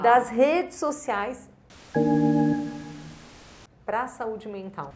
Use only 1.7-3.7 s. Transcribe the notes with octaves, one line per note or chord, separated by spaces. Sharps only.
D#3 A#3 D4 G#5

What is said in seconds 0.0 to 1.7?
das redes sociais